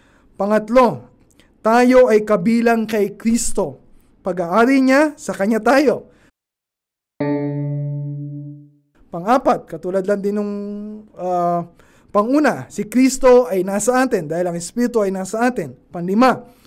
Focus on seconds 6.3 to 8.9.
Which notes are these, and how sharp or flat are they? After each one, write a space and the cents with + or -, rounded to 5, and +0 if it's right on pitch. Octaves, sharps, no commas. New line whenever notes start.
D3 -40 D4 +0